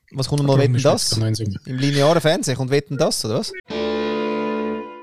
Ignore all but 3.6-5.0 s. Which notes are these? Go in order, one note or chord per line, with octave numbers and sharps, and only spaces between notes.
A3 D4 F4 B4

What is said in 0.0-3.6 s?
Was kommt mal Wetten das? Im linearen Fernsehen kommt Wetten das, oder was?